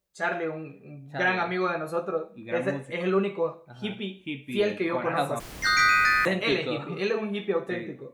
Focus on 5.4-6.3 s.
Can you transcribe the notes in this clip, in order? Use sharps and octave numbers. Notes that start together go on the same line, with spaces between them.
D#6 F#6 G6 A#6 C7
D#6 F#6 G6 B6 D7
D#7
F#6 A6 D7